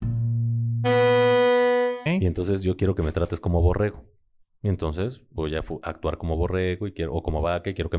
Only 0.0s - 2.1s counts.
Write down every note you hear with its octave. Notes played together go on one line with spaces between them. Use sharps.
A#2
B3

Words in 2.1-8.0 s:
Y entonces yo quiero que me trates como borrego. Y entonces voy a actuar como borrego y quiero, o como vaca y quiero que